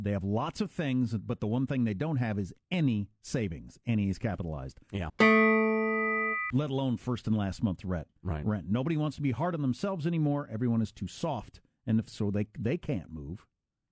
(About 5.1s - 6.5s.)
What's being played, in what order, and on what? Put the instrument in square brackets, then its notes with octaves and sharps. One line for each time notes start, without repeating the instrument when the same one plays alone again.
[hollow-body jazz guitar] A3 [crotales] D#6 B6 D7